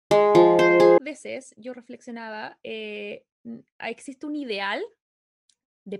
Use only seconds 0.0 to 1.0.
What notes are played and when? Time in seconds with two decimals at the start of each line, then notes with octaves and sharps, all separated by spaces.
0.11 G#3
0.35 F3
0.59 C5
0.80 G#4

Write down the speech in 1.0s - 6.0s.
veces yo reflexionaba, eh, existe un ideal de